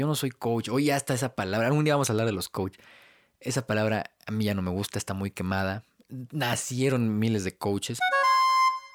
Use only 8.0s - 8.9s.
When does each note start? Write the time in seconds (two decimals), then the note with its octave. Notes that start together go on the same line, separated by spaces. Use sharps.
8.01 F#5
8.12 C#5
8.23 C6